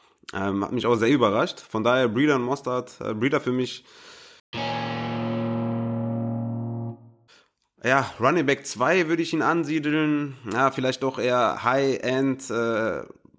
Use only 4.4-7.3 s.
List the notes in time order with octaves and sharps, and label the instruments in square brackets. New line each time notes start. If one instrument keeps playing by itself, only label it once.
[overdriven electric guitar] A#2 C#4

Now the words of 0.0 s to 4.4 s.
Ähm, hat mich auch sehr überrascht. Von daher Breeder und Mostert, äh, Breeder für mich